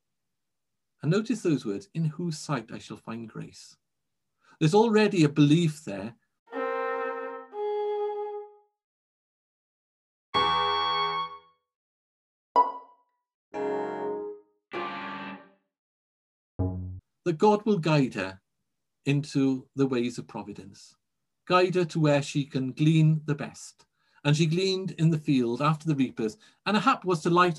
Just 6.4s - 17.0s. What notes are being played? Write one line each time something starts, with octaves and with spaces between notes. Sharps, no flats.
C4 A#4
G#4
E2 C#6
B5
F#2 C#3 G#3 D#4 G#4 A#4
G3 C#4 D4 F4 G4 D5
F#2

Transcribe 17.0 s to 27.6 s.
that God will guide her into the ways of providence, guide her to where she can glean the best. And she gleaned in the field after the reapers, and a hap was to light